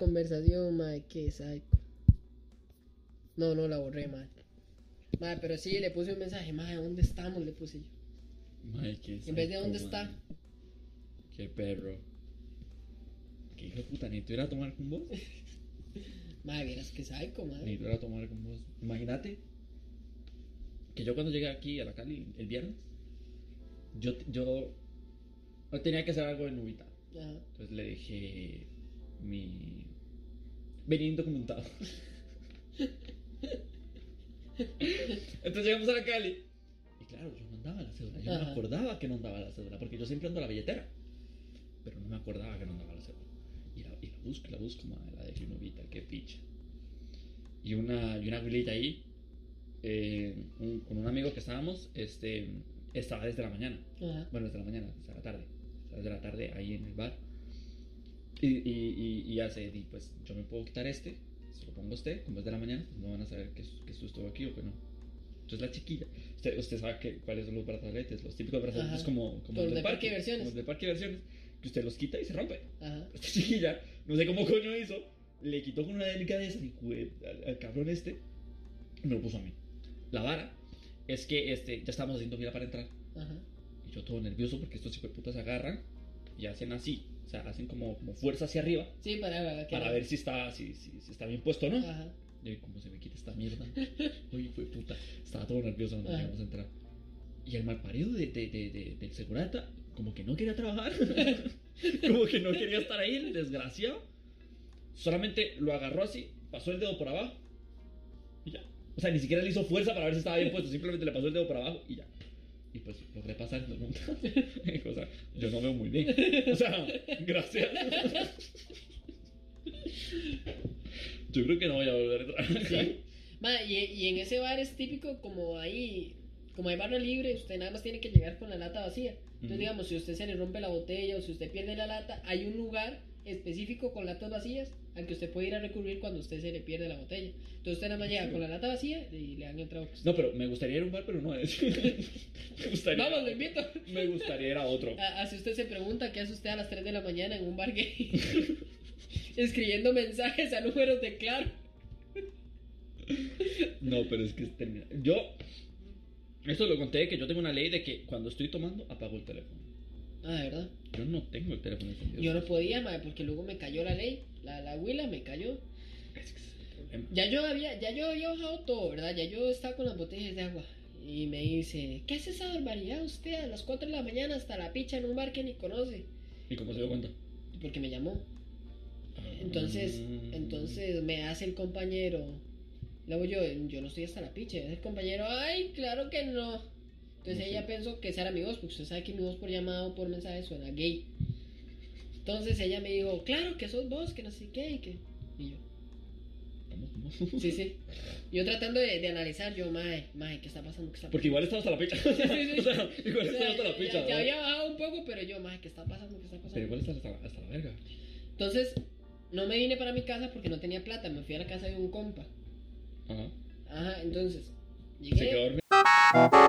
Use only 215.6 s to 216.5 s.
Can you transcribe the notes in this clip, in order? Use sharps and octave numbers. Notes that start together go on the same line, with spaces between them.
G4 D#6 E6 G6
G#5 A#5 C#6 E6 F#6
B2 E3 F5
C#4 F#4 G#4 A4 D5 A5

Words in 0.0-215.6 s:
conversación, mae, qué psycho. No, no la borré, mae. Mae, pero sí, le puse un mensaje, mae, ¿dónde estamos? Le puse yo. Mae, qué En vez de psycho, dónde está. Qué perro. Qué hijo de puta, necesito ir a tomar con vos. Mae, vieras que psycho, mae. Necesito ir a tomar con vos. Imagínate que yo cuando llegué aquí a la Cali el viernes, yo, yo tenía que hacer algo en Nubita. Ajá. Entonces le dije mi. Venía indocumentado. Entonces llegamos a la Cali. Y claro, yo no andaba la cédula. Yo no me Ajá. acordaba que no andaba la cédula. Porque yo siempre ando la billetera. Pero no me acordaba que no andaba la cédula. Y la, y la busco, y la busco, madre. La dejé en Nubita, qué picha. Y una, y una abuelita ahí. eh, un- con un amigo que estábamos. Este. Estaba desde la mañana. Ajá. Bueno, desde la mañana, desde la tarde. Desde la tarde ahí en el bar. Y, y, y, y hace, di, pues yo me puedo quitar este, se lo pongo a usted, como es de la mañana, pues no van a saber que, que esto estuvo aquí o que no. Entonces la chiquilla, usted, usted sabe que, cuáles son los brazaletes, los típicos brazaletes Ajá. como, como los de de parque parque, de diversiones. como de parque de versiones, usted los quita y se rompe. Ajá. Esta chiquilla, no sé cómo coño hizo, le quitó con una delicadeza al, al cabrón este, y me lo puso a mí. La vara es que este, ya estábamos haciendo fila para entrar. Ajá. Y yo todo nervioso porque estos putas agarran y hacen así. O sea, hacen como, como fuerza hacia arriba Sí, para, para, que- para ver si está, si, si, si está bien puesto o no. Ajá. Y yo, ¿cómo se me quita esta mierda? Uy, fue puta. Estaba todo nervioso cuando llegamos a entrar. Y el malparido de, de, de, de- del segurata, como que no quería trabajar. como que no quería estar ahí, el desgraciado. Solamente lo agarró así, pasó el dedo por abajo y ya. O sea, ni siquiera le hizo fuerza para ver si estaba bien puesto, simplemente le pasó el dedo por abajo y ya. Y pues logré pasar el mundo. o sea, yo no veo muy bien. O sea, gracias. yo creo que no voy a volver a trabajar. Sí. Ma, y, y en ese bar es típico como ahí, como hay barra libre, usted nada más tiene que llegar con la lata vacía. Entonces, digamos, si usted se le rompe la botella o si usted pierde la lata, hay un lugar específico con latas vacías al que usted puede ir a recurrir cuando usted se le pierde la botella. Entonces usted nada más llega con la lata vacía y le dan el trago. No, pero me gustaría ir a un bar, pero no es. me gustaría. Vamos, lo invito. Me gustaría ir a otro. Así usted se pregunta qué hace usted a las 3 de la mañana en un bar gay. Escribiendo mensajes a números de claro. No, pero es que es termina- Yo. Esto lo conté que yo tengo una ley de que cuando estoy tomando apago el teléfono. Ah, de verdad. Yo no tengo el teléfono encendido. Yo no podía, madre, porque luego me cayó la ley. La, la huila me cayó. Es que es el problema. Ya yo había, ya yo había bajado todo, ¿verdad? Ya yo estaba con las botellas de agua. Y me dice, ¿qué hace esa barbaridad usted a las 4 de la mañana hasta la picha en un bar que ni conoce? ¿Y cómo se dio cuenta? Porque me llamó. Entonces, Mm. entonces me hace el compañero. Luego yo, yo no estoy hasta la picha. El compañero, ay, claro que no. Entonces ella pensó que esa era mi voz, porque usted sabe que mi voz por llamado o por mensaje suena gay. Entonces ella me dijo, claro que sos vos, que no sé qué, y que. Y yo, sí, sí. Yo tratando de, de analizar, yo, mae, mae, ¿qué está pasando? ¿Qué está pasando? Porque igual estaba hasta la picha. sí, sí. o sea, igual O sea, hasta la picha. ya, ya había bajado un poco, pero yo, mae, ¿qué está pasando? ¿Qué está Pero pasando? igual estaba hasta, hasta la verga. Entonces, no me vine para mi casa porque no tenía plata, me fui a la casa de un compa. Ajá. Ajá, entonces, ¿Se quedó a dormir